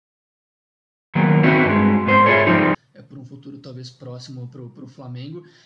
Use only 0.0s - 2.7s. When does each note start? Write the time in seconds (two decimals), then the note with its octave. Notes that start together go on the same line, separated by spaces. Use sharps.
1.15 D#3 F#3 A#3 B3
1.43 B3 C4 D#4 E4 F#4 B4
1.65 G2 G#3
2.06 G#2 B3 C5
2.26 E4 F4 G#4 A4 C#5
2.47 F3 G3 C4 D#4 F4